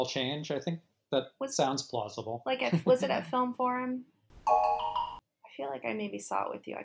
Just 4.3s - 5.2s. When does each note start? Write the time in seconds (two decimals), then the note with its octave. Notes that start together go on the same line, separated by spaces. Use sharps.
4.47 A#4 D#5 F#5 G#5 C#6
4.64 G#5
4.79 A#5
4.96 A#5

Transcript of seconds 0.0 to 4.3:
change, I think that Was- sounds plausible. Like, at, was it at Film Forum?